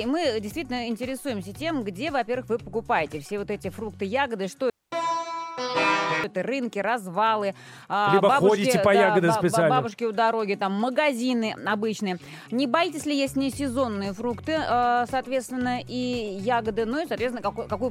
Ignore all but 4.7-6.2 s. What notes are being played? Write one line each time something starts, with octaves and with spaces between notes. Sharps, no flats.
E4
B3
E3 G3 D#4
D#3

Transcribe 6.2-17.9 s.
это, рынки, развалы. а, Либо бабушки, ходите по да, ягоды ба- специально. Бабушки у дороги, там магазины обычные. Не боитесь ли есть несезонные фрукты, а, соответственно, и ягоды, ну и, соответственно, какую, какую